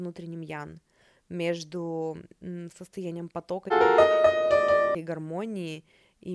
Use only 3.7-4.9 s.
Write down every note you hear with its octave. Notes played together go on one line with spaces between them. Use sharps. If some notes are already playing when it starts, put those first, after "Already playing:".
Already playing: F4 F#4 G#4 A4
A#4
D#5
D#5
D5
D5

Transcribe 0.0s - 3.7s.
внутренним ян, между состоянием потока